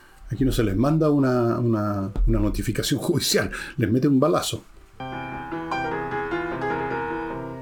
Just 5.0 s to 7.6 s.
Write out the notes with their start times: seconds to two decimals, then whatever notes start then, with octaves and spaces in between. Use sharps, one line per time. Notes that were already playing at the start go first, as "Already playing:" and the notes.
Already playing: C3 G5
5.12 E2
5.32 E2
5.52 E3
5.71 C3 G5
5.84 A#4
5.91 E2 G#4
6.11 E2 G#4
6.31 E3 F4
6.51 C3
6.61 G#4
6.70 E2 A#4
6.78 G#4
6.90 E2 A#4
7.10 E3
7.30 C3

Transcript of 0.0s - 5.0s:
Aquí no se les manda una, una notificación judicial, les mete un balazo.